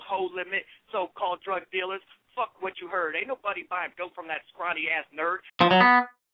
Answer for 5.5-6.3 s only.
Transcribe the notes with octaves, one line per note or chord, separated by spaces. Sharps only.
F3
F#3
B3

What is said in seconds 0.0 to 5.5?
Ho Limit, so-called drug dealers. Fuck what you heard. Ain't nobody buying dope from that scrawny ass nerd.